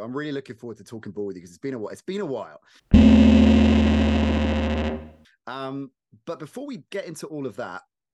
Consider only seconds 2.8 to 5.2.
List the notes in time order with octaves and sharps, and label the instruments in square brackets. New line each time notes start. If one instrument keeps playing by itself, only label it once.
[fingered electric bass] D#2 A3 B3 C4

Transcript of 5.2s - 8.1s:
Um but before we get into all of that,